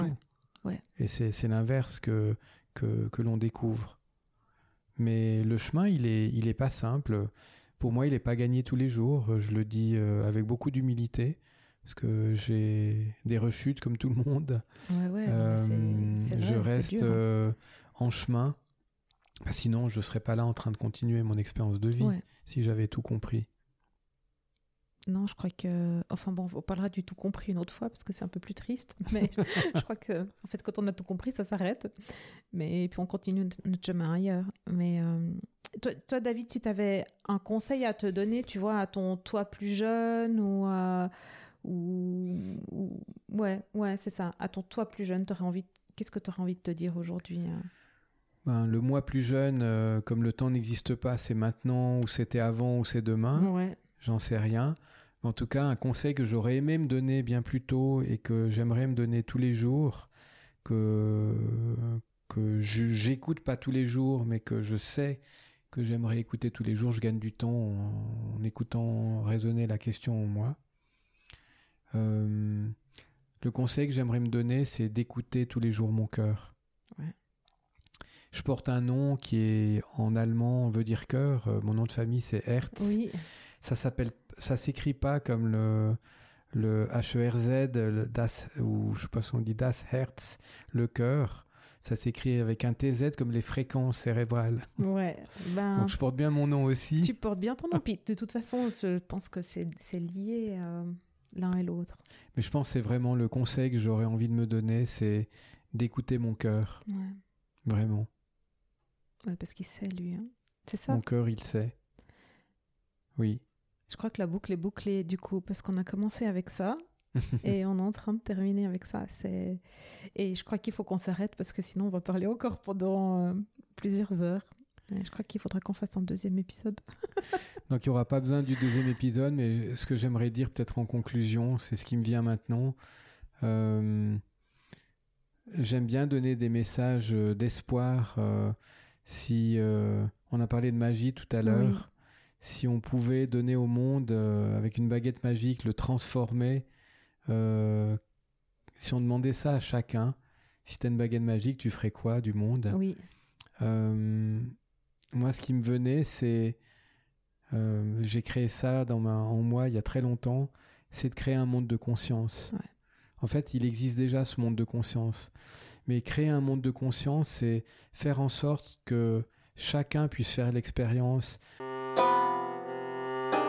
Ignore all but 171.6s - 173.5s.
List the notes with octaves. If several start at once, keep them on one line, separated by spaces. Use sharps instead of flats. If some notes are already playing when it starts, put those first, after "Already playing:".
Already playing: C3
F3 B3 F4 B4
C3
D#3 D4 G#4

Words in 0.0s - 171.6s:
Ouais. Ouais. Et c'est l'inverse que, que, que l'on découvre. Mais le chemin, il est, il est pas simple. Pour moi, il n'est pas gagné tous les jours. Je le dis avec beaucoup d'humilité, parce que j'ai des rechutes comme tout le monde. Ouais, ouais, Euh, vrai, je reste euh, en chemin. Bah, sinon, je serais pas là en train de continuer mon expérience de vie Ouais. si j'avais tout compris. Non, je crois que. Enfin bon, on parlera du tout compris une autre fois parce que c'est un peu plus triste. Mais je crois que, en fait, quand on a tout compris, ça s'arrête. Mais et puis on continue notre- chemin ailleurs. Mais euh, toi, toi, David, si tu avais un conseil à te donner, tu vois, à ton toi plus jeune ou. à- ou, ou- ouais, ouais, c'est ça. À ton toi plus jeune, t'aurais envie. Qu'est-ce que tu aurais envie de te dire aujourd'hui euh Ben, le moi plus jeune, euh, comme le temps n'existe pas, c'est maintenant ou c'était avant ou c'est demain, Ouais, j'en sais rien. En tout cas, un conseil que j'aurais aimé me donner bien plus tôt et que j'aimerais me donner tous les jours, que, que je- j'écoute pas tous les jours, mais que je sais que j'aimerais écouter tous les jours. Je gagne du temps en, en écoutant résonner la question en moi. Euh, le conseil que j'aimerais me donner, c'est d'écouter tous les jours mon cœur. Ouais. Je porte un nom qui est en allemand veut dire cœur. Euh, Mon nom de famille c'est Hertz oui, ça s'appelle ça s'écrit pas comme le le HERZ le das ou je sais pas si on dit das Herz le cœur ça s'écrit avec un TZ comme les fréquences cérébrales ouais. Ben, donc je porte bien mon nom aussi Tu portes bien ton nom. Puis, de toute façon, je pense que c'est c'est lié euh, l'un et l'autre. mais je pense que c'est vraiment le conseil que j'aurais envie de me donner c'est d'écouter mon cœur Ouais. vraiment Ouais, parce qu'il sait, lui. hein. C'est ça? mon cœur il sait oui Je crois que la boucle est bouclée, du coup, parce qu'on a commencé avec ça. et on est en train de terminer avec ça. C'est Et je crois qu'il faut qu'on s'arrête, parce que sinon, on va parler encore pendant euh, plusieurs heures. Et je crois qu'il faudra qu'on fasse un deuxième épisode. Donc il n'y aura pas besoin du deuxième épisode, mais ce que j'aimerais dire peut-être en conclusion, c'est ce qui me vient maintenant. Euh, J'aime bien donner des messages euh, d'espoir. euh, si euh, on a parlé de magie tout à l'heure, si on pouvait donner au monde euh, avec une baguette magique, le transformer, euh, si on demandait ça à chacun, si tu une baguette magique, tu ferais quoi du monde? Oui. euh, moi, ce qui me venait, c'est. euh, J'ai créé ça dans ma, en moi il y a très longtemps. C'est de créer un monde de conscience. Ouais. En fait, il existe déjà ce monde de conscience. Mais créer un monde de conscience, c'est faire en sorte que chacun puisse faire l'expérience